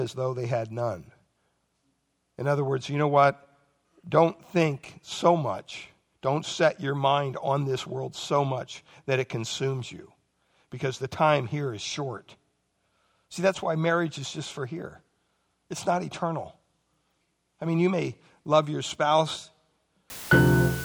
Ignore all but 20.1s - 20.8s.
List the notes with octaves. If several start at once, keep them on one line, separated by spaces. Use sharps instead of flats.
D2 C3 F3 F#6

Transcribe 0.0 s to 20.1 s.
as though they had none. In other words, you know what? Don't think so much. Don't set your mind on this world so much that it consumes you because the time here is short. See, that's why marriage is just for here, it's not eternal. I mean, you may love your spouse,